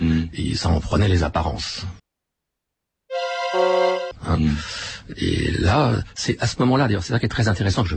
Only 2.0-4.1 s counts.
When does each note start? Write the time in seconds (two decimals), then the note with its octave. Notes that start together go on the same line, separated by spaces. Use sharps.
3.09 C5 F5 B5
3.54 F#3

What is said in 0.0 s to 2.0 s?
Mm. Et ça en prenait les apparences.